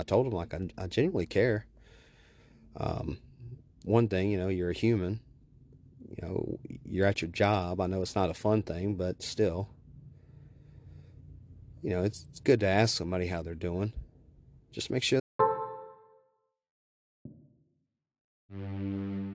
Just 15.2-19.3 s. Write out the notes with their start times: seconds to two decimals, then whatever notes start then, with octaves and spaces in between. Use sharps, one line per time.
15.39 A4 C5
18.49 G2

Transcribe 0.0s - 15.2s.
told him like I, I genuinely care. Um, one thing, you know, you're a human. You know, you're at your job. I know it's not a fun thing, but still, you know, it's, it's good to ask somebody how they're doing. Just make sure